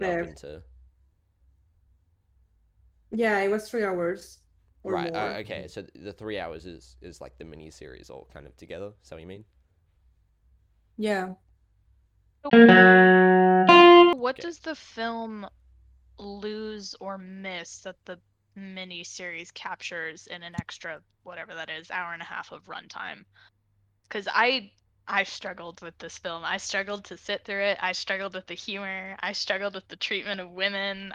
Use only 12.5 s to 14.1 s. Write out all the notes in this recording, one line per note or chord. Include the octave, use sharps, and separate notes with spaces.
A#3
F#3
F4